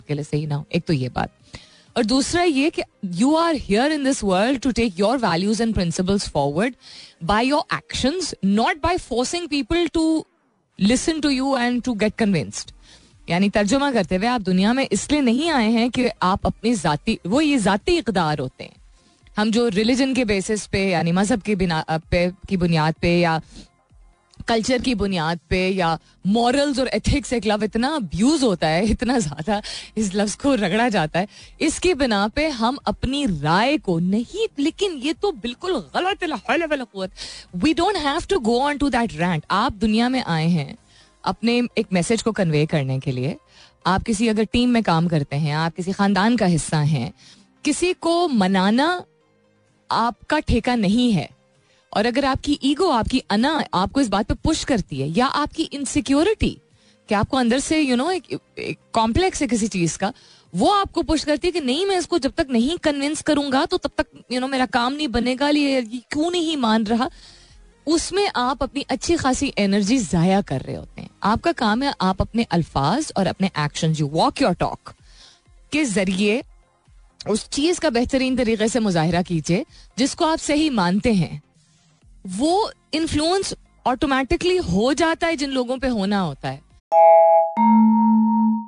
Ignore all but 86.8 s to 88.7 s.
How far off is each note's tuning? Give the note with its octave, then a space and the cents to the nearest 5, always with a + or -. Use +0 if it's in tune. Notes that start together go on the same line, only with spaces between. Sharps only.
E5 +0 G#5 +0
A3 -5 A#5 +0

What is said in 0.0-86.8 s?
के लिए सही ना हो। एक तो ये बात। और दूसरा ये कि you are here in this world to take your values and principles forward by your actions not by forcing people to listen to you and to get convinced यानी तर्जुमा करते हुए आप दुनिया में इसलिए नहीं आए हैं कि आप अपनी जाति, वो ये जाती इकदार होते हैं। हम जो रिलीजन के बेसिस पे, यानी मज़हब के बिना, पे, की बुनियाद पे या कल्चर की बुनियाद पे या मॉरल्स और एथिक्स एक लव इतना अब्यूज होता है, इतना ज़्यादा इस लफ्ज को रगड़ा जाता है। इसकी बिना पे हम अपनी राय को नहीं, लेकिन ये तो बिल्कुल गलत we don't have to go on to that rant आप दुनिया में आए हैं अपने एक मैसेज को कन्वे करने के लिए। आप किसी अगर टीम में काम करते हैं, आप किसी खानदान का हिस्सा हैं, किसी को मनाना आपका ठेका नहीं है। और अगर आपकी ईगो आपकी अना आपको इस बात पे पुश करती है या आपकी इनसिक्योरिटी कि आपको अंदर से यू नो एक कॉम्प्लेक्स है किसी चीज़ का वो आपको पुश करती है कि नहीं मैं इसको जब तक नहीं कन्विंस करूँगा तो तब तक यू you नो know, मेरा काम नहीं बनेगा ये क्यों नहीं मान रहा? उसमें आप अपनी अच्छी खासी एनर्जी जाया कर रहे होते हैं। आपका काम है आप अपने अल्फाज और अपने action you walk your talk के ज़रिए उस चीज़ का बेहतरीन तरीके से मुजाहरा कीजिए जिसको आप सही मानते हैं। वो इन्फ्लुएंस ऑटोमेटिकली हो जाता है जिन लोगों पे होना होता है।